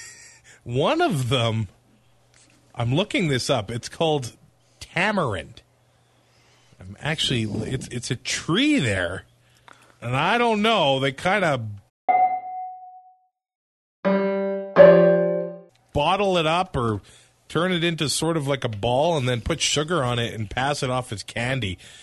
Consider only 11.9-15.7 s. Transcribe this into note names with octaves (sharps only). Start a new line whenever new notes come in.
F#5
G3
F3 G4 C#5 D5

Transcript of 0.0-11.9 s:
one of them, I'm looking this up. It's called tamarind. I'm actually, it's it's a tree there, and I don't know. They kind of